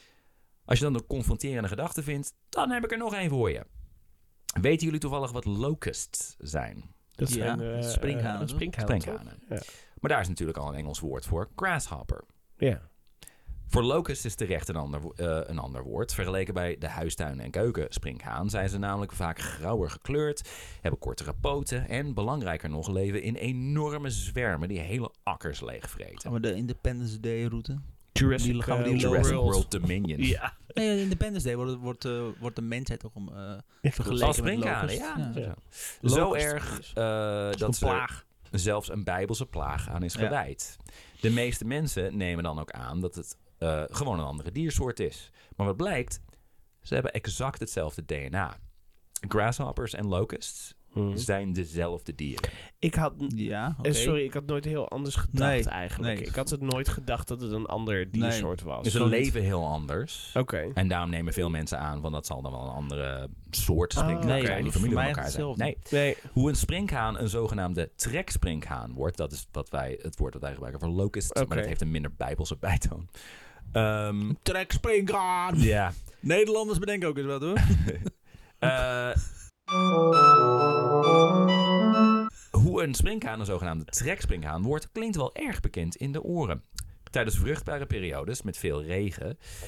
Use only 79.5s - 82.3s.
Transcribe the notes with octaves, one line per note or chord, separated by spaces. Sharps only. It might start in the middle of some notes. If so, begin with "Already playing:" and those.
F#3 D6
E3
D3 E6
B2
D3 E6
B2
D3
E3 D6
F#3
F#3 B5
F#3
A3
A3 E6